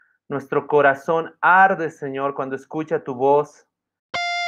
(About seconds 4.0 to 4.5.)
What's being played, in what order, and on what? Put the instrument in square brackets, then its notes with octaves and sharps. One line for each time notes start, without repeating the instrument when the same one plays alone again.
[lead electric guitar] F5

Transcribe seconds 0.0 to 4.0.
Nuestro corazón arde, Señor, cuando escucha tu voz.